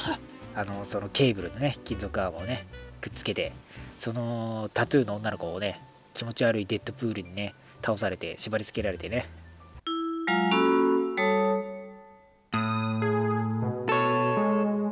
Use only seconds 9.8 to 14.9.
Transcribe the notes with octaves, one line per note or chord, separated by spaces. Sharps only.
E4
F#3 G#3 F4 F5 G#5 A#5
A#3 C#4 F#4 A4 B5 E6
G3 A4 C#5 A5 D#6
A2 D#6
G#4
B2
A4 C#5
G#3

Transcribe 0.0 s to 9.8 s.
あの、そのケーブルのね、金属アームをね、くっつけて、そのタトゥーの女の子をね、気持ち悪いデッドプールにね、倒されて、縛り付けられてね、